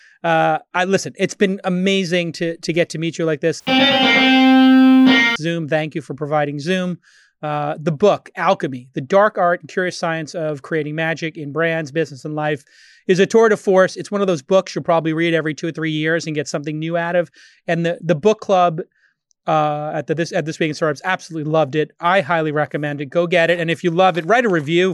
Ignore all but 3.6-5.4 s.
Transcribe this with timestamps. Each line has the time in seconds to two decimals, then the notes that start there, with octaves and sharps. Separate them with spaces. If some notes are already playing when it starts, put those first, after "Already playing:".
3.68 C4
3.80 C#4
3.91 C4
4.03 A#3
4.15 C4
5.07 A#3